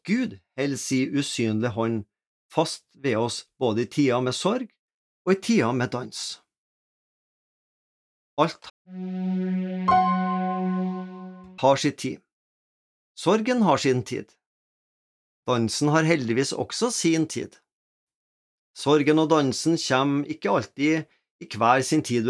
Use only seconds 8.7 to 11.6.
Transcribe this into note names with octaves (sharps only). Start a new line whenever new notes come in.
F#3
F#5 C6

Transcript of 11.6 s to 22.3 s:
har sin tid. Sorgen har sin tid. Dansen har heldigvis også sin tid. Sorgen og dansen kommer ikke alltid i hver sin tid